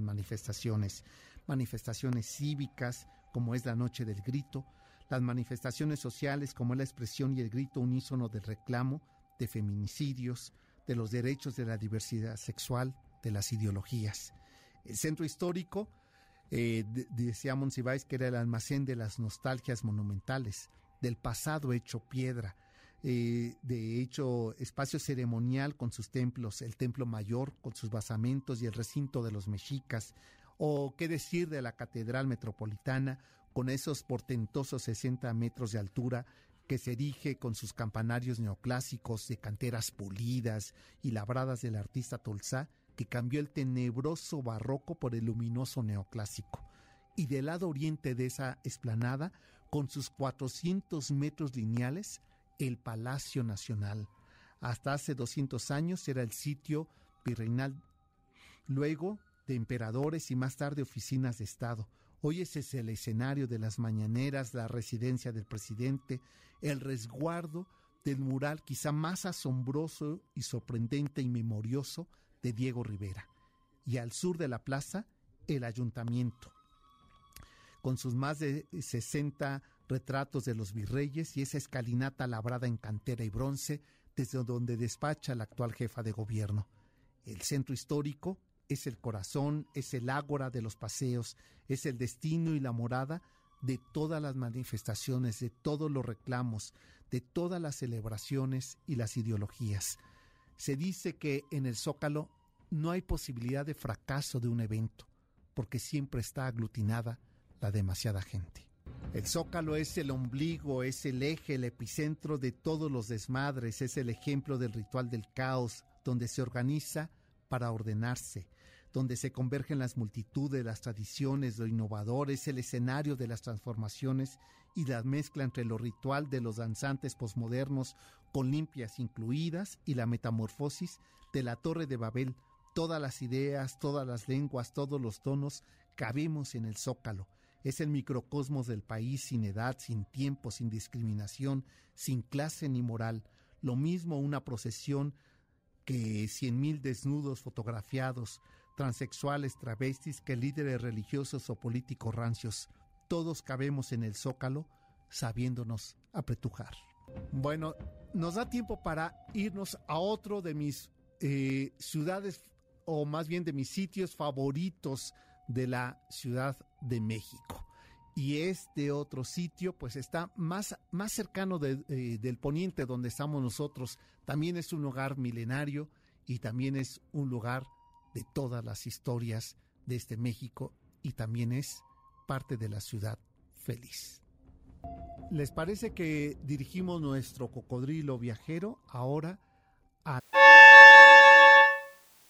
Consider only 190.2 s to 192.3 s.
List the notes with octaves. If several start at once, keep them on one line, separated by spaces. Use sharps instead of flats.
C#5 A5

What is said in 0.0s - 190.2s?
manifestaciones, manifestaciones cívicas, como es la Noche del Grito, las manifestaciones sociales, como es la expresión y el grito unísono del reclamo de feminicidios, de los derechos de la diversidad sexual, de las ideologías. El centro histórico, eh, decía Monsiváis que era el almacén de las nostalgias monumentales, del pasado hecho piedra, eh, de hecho espacio ceremonial con sus templos, el templo mayor con sus basamentos y el recinto de los mexicas, o qué decir de la catedral metropolitana con esos portentosos 60 metros de altura que se erige con sus campanarios neoclásicos de canteras pulidas y labradas del artista Tolsá, que cambió el tenebroso barroco por el luminoso neoclásico. Y del lado oriente de esa esplanada, con sus 400 metros lineales, el Palacio Nacional. Hasta hace 200 años era el sitio virreinal, luego de emperadores y más tarde oficinas de Estado. Hoy ese es el escenario de las mañaneras, la residencia del presidente, el resguardo del mural quizá más asombroso y sorprendente y memorioso de Diego Rivera. Y al sur de la plaza, el ayuntamiento, con sus más de 60 retratos de los virreyes y esa escalinata labrada en cantera y bronce desde donde despacha la actual jefa de gobierno. El centro histórico es el corazón, es el ágora de los paseos, es el destino y la morada de todas las manifestaciones, de todos los reclamos, de todas las celebraciones y las ideologías. Se dice que en el Zócalo no hay posibilidad de fracaso de un evento, porque siempre está aglutinada la demasiada gente. El zócalo es el ombligo, es el eje, el epicentro de todos los desmadres, es el ejemplo del ritual del caos, donde se organiza para ordenarse, donde se convergen las multitudes, las tradiciones, lo innovador, es el escenario de las transformaciones y la mezcla entre lo ritual de los danzantes posmodernos con limpias incluidas y la metamorfosis de la Torre de Babel. Todas las ideas, todas las lenguas, todos los tonos cabemos en el zócalo es el microcosmos del país sin edad, sin tiempo, sin discriminación, sin clase ni moral. Lo mismo una procesión que cien mil desnudos fotografiados, transexuales, travestis, que líderes religiosos o políticos rancios. Todos cabemos en el zócalo sabiéndonos apretujar. Bueno, nos da tiempo para irnos a otro de mis eh, ciudades o más bien de mis sitios favoritos de la Ciudad de México. Y este otro sitio, pues está más, más cercano eh, del poniente donde estamos nosotros. También es un lugar milenario y también es un lugar de todas las historias de este México y también es parte de la ciudad feliz. ¿Les parece que dirigimos nuestro cocodrilo viajero ahora a